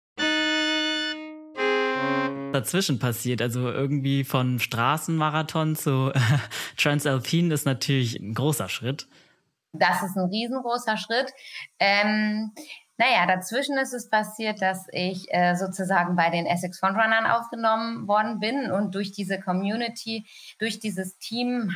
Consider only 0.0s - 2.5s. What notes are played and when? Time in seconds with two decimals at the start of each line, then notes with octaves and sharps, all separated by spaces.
0.19 D#4 F#6 A6
1.57 C4 G#4
1.98 C#3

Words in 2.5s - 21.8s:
dazwischen passiert? Also irgendwie von Straßenmarathon zu äh, Transalpin ist natürlich ein großer Schritt. Das ist ein riesengroßer Schritt. Ähm, naja, dazwischen ist es passiert, dass ich äh, sozusagen bei den Essex Frontrunnern aufgenommen worden bin und durch diese Community, durch dieses Team